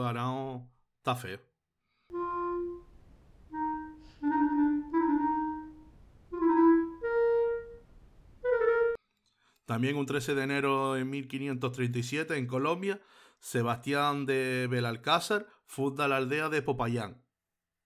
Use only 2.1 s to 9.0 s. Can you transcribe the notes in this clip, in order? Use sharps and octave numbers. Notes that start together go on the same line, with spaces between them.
F4
D#4
D4
D#4
D4
D#4
D4
E4
D#4
D4
D#4
F4
E4
D#4
E4
A#4
B4
A#4
A4
A#4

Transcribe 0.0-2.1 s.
ganado está feo.